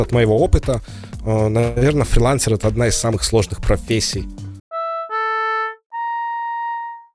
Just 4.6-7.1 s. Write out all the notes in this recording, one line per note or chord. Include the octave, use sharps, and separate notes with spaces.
E5
A4
A#5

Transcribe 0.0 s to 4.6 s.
от моего опыта, э, наверное, фрилансер это одна из самых сложных профессий.